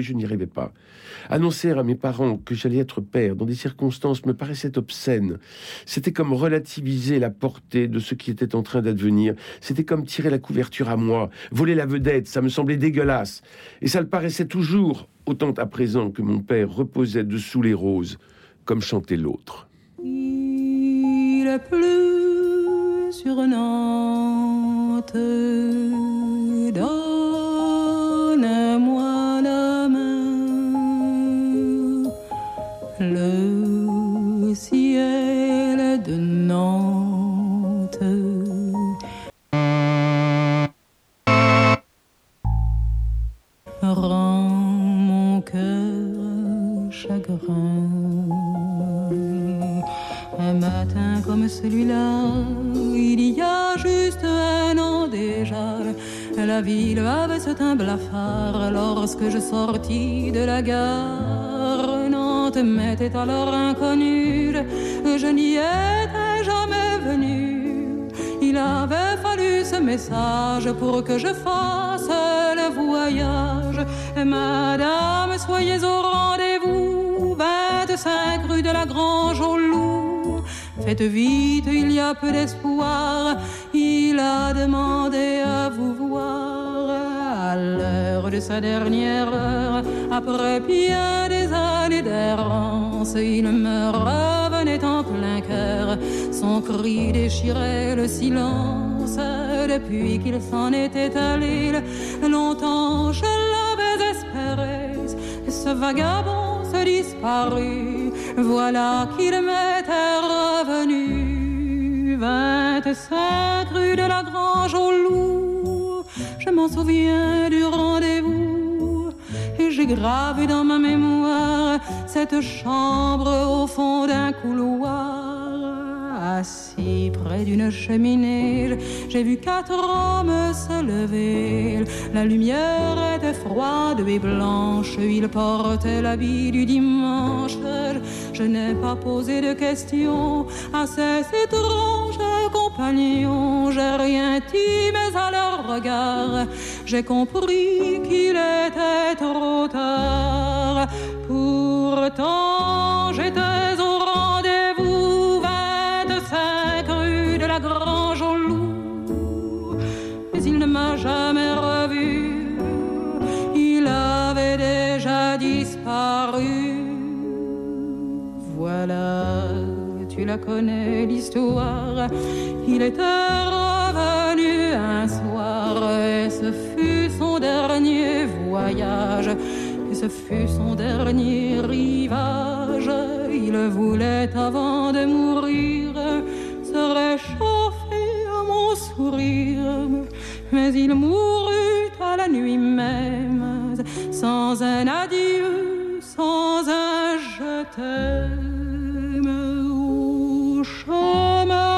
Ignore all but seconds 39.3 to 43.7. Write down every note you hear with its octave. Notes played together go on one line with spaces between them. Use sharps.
D3
A2 C4 E5 C#6 E6
A1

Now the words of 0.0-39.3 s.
je n'y arrivais pas. Annoncer à mes parents que j'allais être père dans des circonstances me paraissait obscène. C'était comme relativiser la portée de ce qui était en train d'advenir. C'était comme tirer la couverture à moi, voler la vedette. Ça me semblait dégueulasse. Et ça le paraissait toujours autant à présent que mon père reposait dessous les roses, comme chantait l'autre. Il sur Nantes,